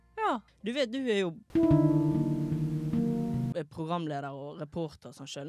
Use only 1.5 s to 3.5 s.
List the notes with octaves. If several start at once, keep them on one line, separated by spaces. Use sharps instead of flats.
E4
D#4
D3 D#3 D4
F#3 A#3
D#3
F#3 A#3
C3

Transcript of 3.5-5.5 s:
programleder og reporter sånn sjøl.